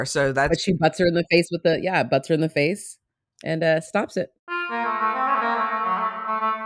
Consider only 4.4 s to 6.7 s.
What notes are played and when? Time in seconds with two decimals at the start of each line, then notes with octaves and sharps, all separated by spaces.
4.49 F4
4.70 A#3
4.85 A3
4.99 A3
5.14 C4
5.27 C#4
5.35 A3
5.41 A#3
5.56 A3
5.70 A3
5.85 F#3
5.98 A3
6.26 A3
6.41 A3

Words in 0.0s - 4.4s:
So that's but she butts her in the face with the yeah, butts her in the face and uh, stops it.